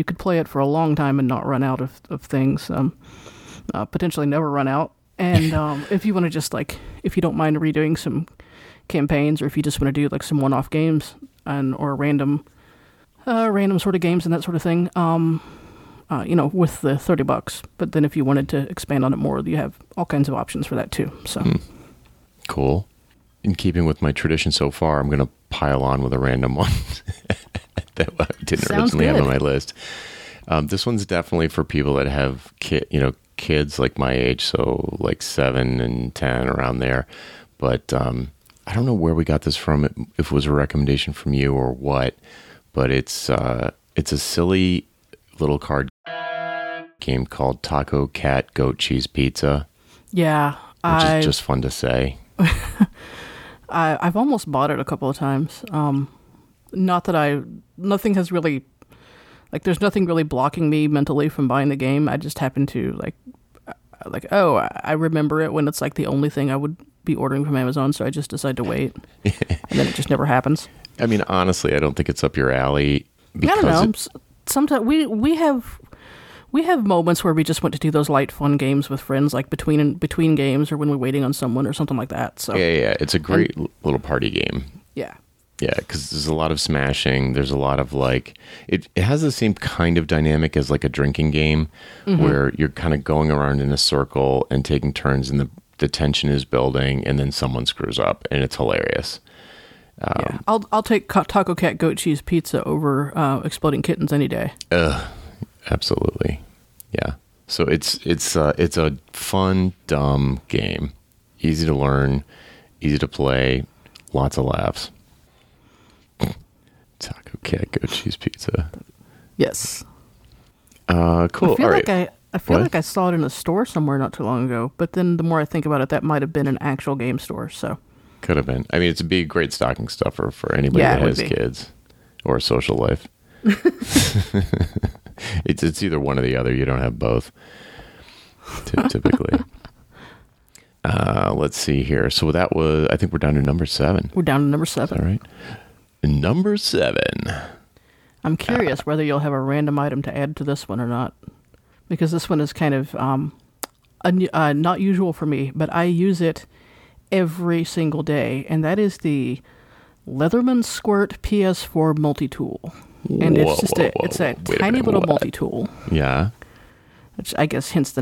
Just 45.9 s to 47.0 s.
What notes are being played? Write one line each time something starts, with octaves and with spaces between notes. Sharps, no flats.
E4 B4 F5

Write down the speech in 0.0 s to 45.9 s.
could play it for a long time and not run out of of things. Um, uh, potentially never run out. And um, if you want to just like, if you don't mind redoing some campaigns, or if you just want to do like some one-off games and or random, uh, random sort of games and that sort of thing, um, uh, you know, with the thirty bucks. But then if you wanted to expand on it more, you have all kinds of options for that too. So Cool. In keeping with my tradition so far, I'm going to pile on with a random one that I didn't Sounds originally have on my list. Um, this one's definitely for people that have kid, you know, kids like my age, so like seven and ten around there. But um, I don't know where we got this from. If it was a recommendation from you or what, but it's uh, it's a silly little card